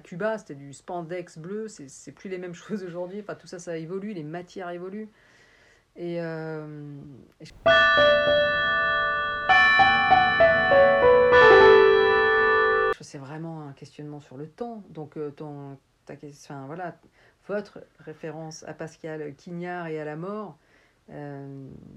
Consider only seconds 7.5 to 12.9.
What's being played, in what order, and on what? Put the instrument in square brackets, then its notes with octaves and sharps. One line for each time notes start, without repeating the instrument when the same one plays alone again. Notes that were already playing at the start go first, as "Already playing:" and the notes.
[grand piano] E5 [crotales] D6 F#6 A6
[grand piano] D5
D5
[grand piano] F#5 [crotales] C#6 E6 A6 D7
[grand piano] G5
F#5
E5
C#5
B4
[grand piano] B4 [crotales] D6 F#6 A6
[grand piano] A4
G4
A4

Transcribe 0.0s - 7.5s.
Cuba, c'était du spandex bleu, c'est plus les mêmes choses aujourd'hui. Enfin, tout ça, ça évolue, les matières évoluent. Et, et je